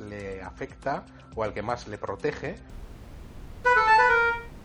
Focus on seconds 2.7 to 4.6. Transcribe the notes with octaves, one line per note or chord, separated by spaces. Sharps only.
B4
A4
A5
B4
A#4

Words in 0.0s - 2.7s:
le afecta o al que más le protege